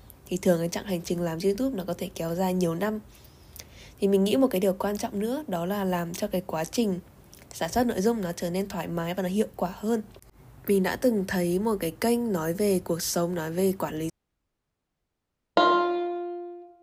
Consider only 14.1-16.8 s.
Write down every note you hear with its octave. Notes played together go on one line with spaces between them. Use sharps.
F4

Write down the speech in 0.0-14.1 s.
Thì thường cái chặng hành trình làm youtube nó có thể kéo dài nhiều năm. Thì mình nghĩ một cái điều quan trọng nữa, đó là làm cho cái quá trình sản xuất nội dung nó trở nên thoải mái và nó hiệu quả hơn. Mình đã từng thấy một cái kênh nói về cuộc sống, nói về quản lý